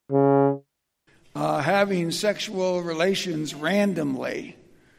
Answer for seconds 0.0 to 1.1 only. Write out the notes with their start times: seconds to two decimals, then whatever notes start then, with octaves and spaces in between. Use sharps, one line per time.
0.12 C#3